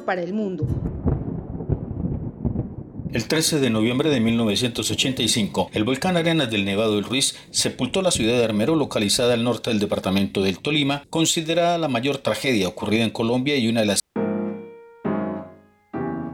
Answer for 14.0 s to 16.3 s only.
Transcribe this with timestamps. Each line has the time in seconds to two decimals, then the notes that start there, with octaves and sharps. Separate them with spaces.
14.16 A#1 G#2 F3 A#4
15.04 G#1 F#2 D#3 G#3 C4 G#4
15.93 F#1 E2 C#3 E3 G4